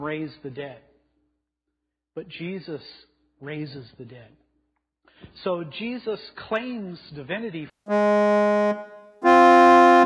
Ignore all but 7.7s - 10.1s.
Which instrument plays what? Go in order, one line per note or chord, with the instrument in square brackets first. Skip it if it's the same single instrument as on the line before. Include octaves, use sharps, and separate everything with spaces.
[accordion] G#3
C4 F4